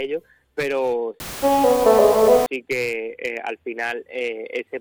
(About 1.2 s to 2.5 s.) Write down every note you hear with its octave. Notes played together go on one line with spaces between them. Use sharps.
C#4
B3
A3
G#3
A3
B3